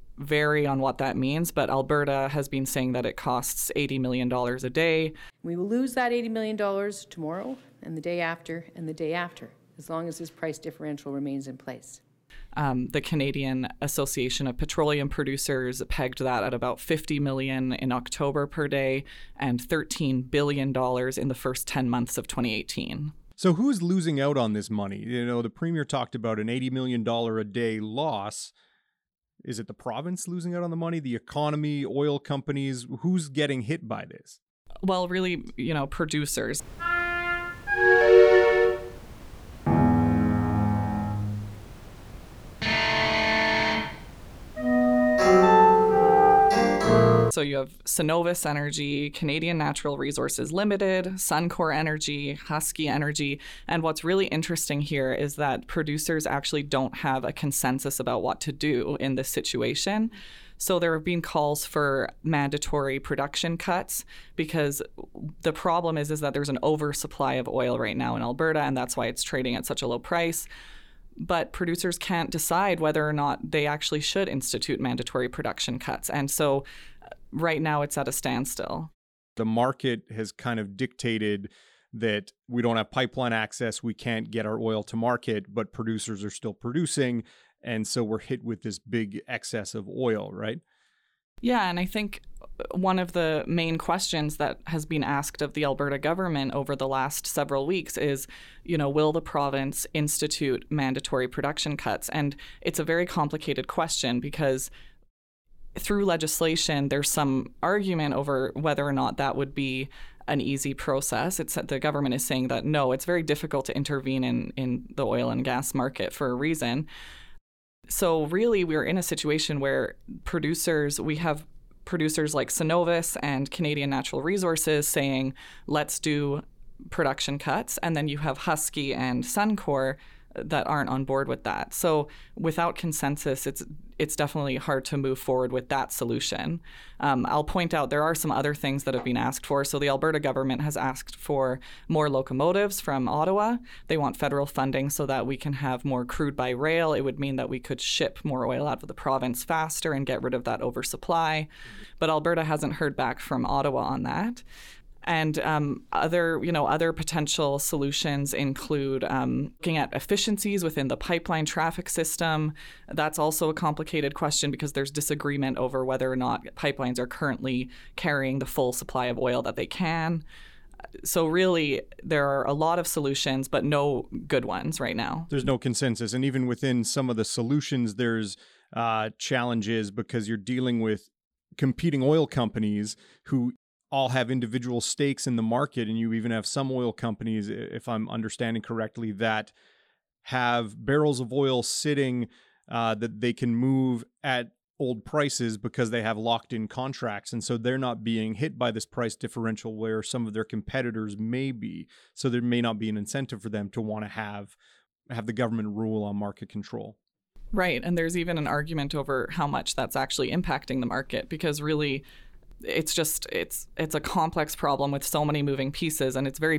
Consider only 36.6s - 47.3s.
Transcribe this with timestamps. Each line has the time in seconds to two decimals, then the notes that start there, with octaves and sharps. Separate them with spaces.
36.81 F4
37.67 F#4 A#4 G#5
38.01 A4 D5
38.36 A4
39.66 E2 G#2
42.62 A3 D#4
44.57 B3 D#5
45.18 F#3 G3 C4 F#4
45.43 A4 A5
45.90 G#2 D#3 F3 G4
46.51 F3 G3 A#3 D4 G4
46.81 A#1 A#2 F3 G#3 E4 A4